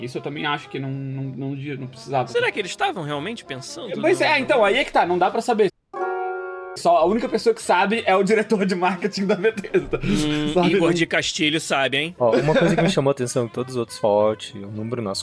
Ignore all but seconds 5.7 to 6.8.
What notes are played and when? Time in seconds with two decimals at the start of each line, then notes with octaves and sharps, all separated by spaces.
5.93 G4
5.96 C#5
5.99 F#4
6.01 A#4